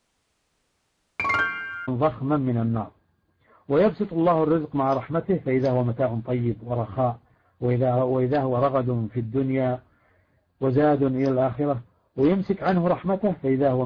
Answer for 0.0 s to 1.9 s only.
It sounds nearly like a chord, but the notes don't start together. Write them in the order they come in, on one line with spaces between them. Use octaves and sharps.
D7 C#6 C7 F6 G6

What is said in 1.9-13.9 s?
ضخما من النار. ويبسط الله الرزق مع رحمته فإذا هو متاع طيب ورخاء وإذا, وإذا هو رغد في الدنيا وزاد إلى الآخرة ويمسك عنه رحمته فإذا هو